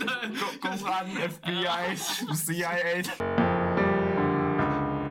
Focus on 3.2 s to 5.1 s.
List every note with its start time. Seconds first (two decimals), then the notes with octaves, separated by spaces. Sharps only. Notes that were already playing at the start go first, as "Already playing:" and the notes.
Already playing: F#1
3.38 F2
3.77 G3
4.17 D3
4.59 C#2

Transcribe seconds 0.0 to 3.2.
公公安、FBI、CIA